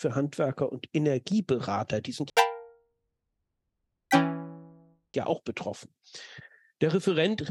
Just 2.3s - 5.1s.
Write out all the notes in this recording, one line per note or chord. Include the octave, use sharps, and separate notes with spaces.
A#4 F5 G5 A5 B5
E3 C#4 G5 B6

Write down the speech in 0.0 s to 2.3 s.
für Handwerker und Energieberater, die sind